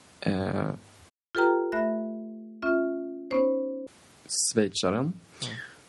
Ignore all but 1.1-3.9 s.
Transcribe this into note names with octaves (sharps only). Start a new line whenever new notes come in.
F4 G4 A4 B4 G5 A#5
A3 E5 B5 F#6 A#6
C#4 F4 E5
B3 C#4 D#4 C5 C#5